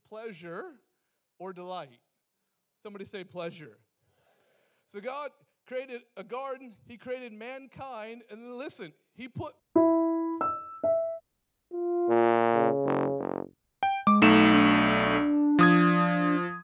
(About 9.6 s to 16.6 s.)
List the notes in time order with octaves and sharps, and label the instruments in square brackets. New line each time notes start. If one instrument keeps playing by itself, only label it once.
[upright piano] E4
E6
E5
[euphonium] F4
[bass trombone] A#2
[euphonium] C#3
[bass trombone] F#1
F#1
[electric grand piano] G5
[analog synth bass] G#3 [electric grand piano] D6
[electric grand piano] B1 A3 E7 [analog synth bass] D#4
[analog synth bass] D4
[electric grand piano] F3 D#6 G#6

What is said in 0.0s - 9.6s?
pleasure or delight. Somebody say pleasure. So God created a garden, He created mankind, and listen, He put